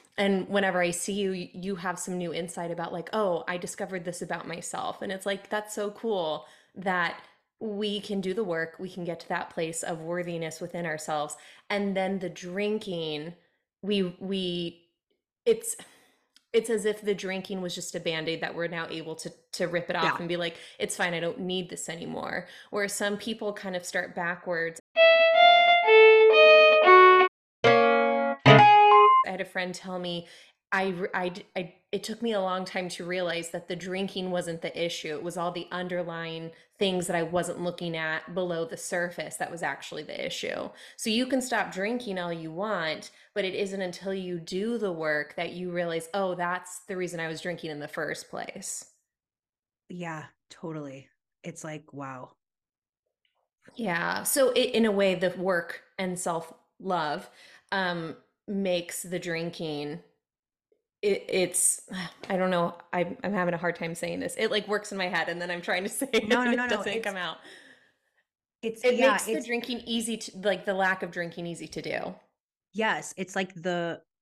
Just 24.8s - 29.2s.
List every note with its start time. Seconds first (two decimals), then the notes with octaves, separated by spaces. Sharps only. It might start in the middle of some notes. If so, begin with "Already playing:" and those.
24.97 E5
25.35 F5
25.84 A4
26.32 D#5
26.84 F#4
27.64 A#3 C#4
28.46 C#3 G#3 A3
28.58 G#4 G#5
28.91 C6